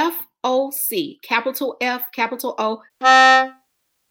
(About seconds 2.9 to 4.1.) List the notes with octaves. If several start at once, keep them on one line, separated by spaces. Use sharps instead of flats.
C4